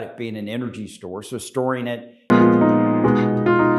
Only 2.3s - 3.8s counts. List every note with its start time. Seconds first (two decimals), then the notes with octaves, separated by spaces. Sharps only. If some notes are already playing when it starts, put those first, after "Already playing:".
Already playing: A#2 F3 G#3 B3 F4
2.41 F4
2.61 D#4
3.04 B2 G#3 B3
3.46 F4
3.59 D#4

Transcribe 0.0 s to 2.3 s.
it being an energy store, so storing it